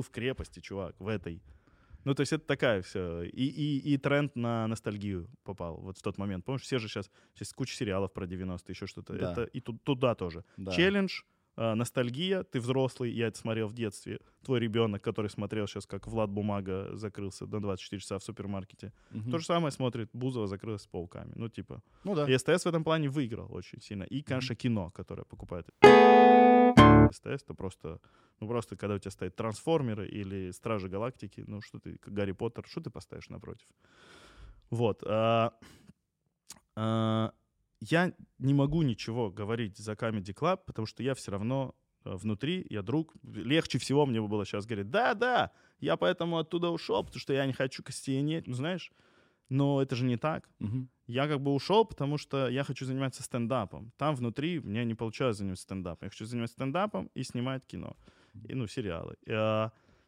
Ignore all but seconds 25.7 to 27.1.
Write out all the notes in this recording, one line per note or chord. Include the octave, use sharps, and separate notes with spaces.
A3 B3 G#4
D2 A2 D3 C6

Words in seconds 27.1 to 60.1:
СТС, то просто, ну просто, когда у тебя стоят трансформеры или Стражи Галактики, ну что ты, Гарри Поттер, что ты поставишь напротив? Вот. а, а, я не могу ничего говорить за Comedy Club, потому что я все равно внутри, я друг. Легче всего мне бы было сейчас говорить, да-да, я поэтому оттуда ушел, потому что я не хочу костенеть, ну знаешь. Но это же не так. Мгм. Я как бы ушел, потому что я хочу заниматься стендапом. Там внутри мне не получалось заниматься стендапом. Я хочу заниматься стендапом и снимать кино. И, ну, сериалы. И, а,